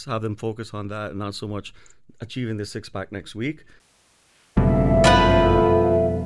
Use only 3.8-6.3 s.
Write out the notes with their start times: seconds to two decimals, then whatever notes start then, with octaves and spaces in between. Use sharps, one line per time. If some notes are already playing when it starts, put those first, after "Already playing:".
4.57 F#1 F2 B2 G3 A4 E5 F5
5.04 F3 B4 F#5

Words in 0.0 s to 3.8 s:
Have them focus on that, and not so much achieving the six pack next week.